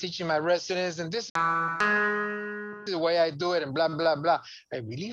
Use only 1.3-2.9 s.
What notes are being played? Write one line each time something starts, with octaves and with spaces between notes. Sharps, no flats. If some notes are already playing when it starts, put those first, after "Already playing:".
E3
G#3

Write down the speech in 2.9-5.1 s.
is the way I do it, and blah blah blah. I really